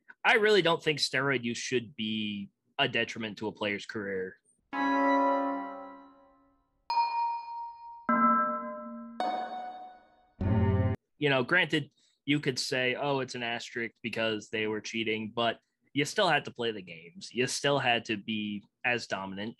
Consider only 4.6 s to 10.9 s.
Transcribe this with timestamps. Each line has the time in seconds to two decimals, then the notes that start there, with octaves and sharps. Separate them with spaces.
4.73 G3 C4 C#4 F4 B5
6.90 A#5
8.09 A#3
9.20 F#5
10.41 F#2 A2 C3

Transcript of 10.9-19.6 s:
You know, granted, you could say, oh, it's an asterisk because they were cheating, but you still had to play the games. You still had to be as dominant.